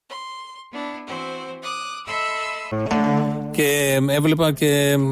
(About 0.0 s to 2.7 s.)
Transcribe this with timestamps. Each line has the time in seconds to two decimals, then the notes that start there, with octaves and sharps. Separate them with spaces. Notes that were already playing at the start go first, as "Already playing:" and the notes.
0.10 C6
0.72 B3 D4 E4
1.07 E3 C4 F#4 C5
1.63 D6 D#6 F#6
2.06 A4 D#5 E5 B5 C6 E6